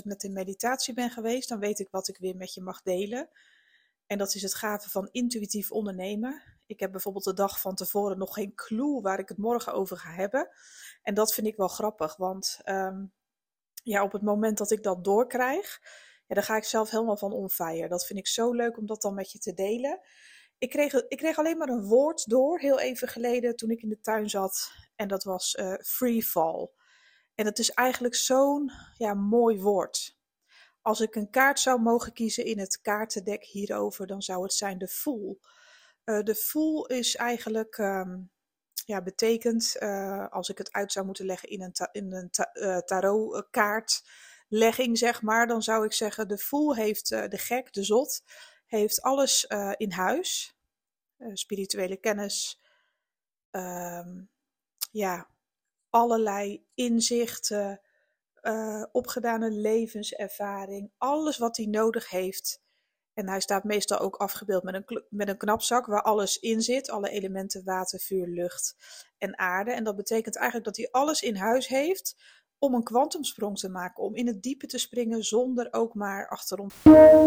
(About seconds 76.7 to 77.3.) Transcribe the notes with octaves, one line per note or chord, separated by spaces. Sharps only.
D#4